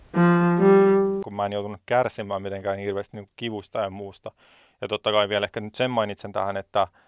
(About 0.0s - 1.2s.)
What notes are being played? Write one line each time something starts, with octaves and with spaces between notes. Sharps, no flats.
F3
G3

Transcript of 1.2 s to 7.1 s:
kuin mä en joutunut kärsimään mitenkään hirveästi niin kivusta ja muusta. Ja totta kai vielä ehkä nyt sen mainitsen tähän, että,